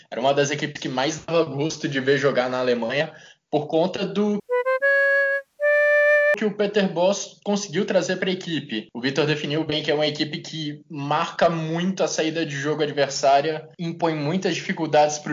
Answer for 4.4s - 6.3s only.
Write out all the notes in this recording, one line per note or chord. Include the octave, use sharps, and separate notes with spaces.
B4
C5
C#5
D5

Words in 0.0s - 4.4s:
Era uma das equipes que mais dava gosto de ver jogar na Alemanha, por conta do